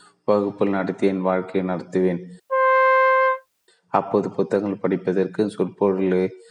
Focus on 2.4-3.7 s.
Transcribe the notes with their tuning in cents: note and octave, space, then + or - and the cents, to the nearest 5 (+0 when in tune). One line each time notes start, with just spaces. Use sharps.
C5 +5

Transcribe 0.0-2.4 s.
வகுப்பில் நடத்தி என் வாழ்க்கையை நடத்துவேன்.